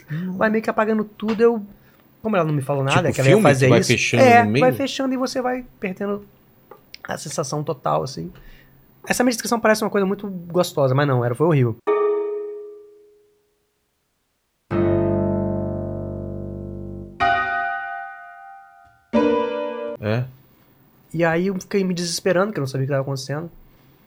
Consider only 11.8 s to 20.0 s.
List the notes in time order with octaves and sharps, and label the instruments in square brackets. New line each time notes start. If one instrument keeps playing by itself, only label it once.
[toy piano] E4 G#4 A4 E5
[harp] G1 A3 D#5
[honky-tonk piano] F5 G5 D#6 F#6 A#6 D7
A#3 D4 B4